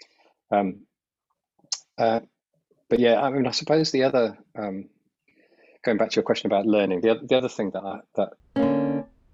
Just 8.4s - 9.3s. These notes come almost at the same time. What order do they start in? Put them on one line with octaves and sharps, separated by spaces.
C#4 A#3 D3